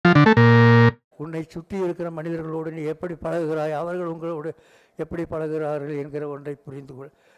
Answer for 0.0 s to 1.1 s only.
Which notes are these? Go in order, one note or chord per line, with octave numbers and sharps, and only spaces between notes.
F3
D3
A3
A#2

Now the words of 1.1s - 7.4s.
உன்னை சுற்றி இருக்கிற மனிதர்களோடு நீ எப்படி பழகுகிறாய்? அவர்கள் உங்களோடு எப்படி பழகுகிறார்கள் என்கிற ஒன்றை புரிந்து கொள்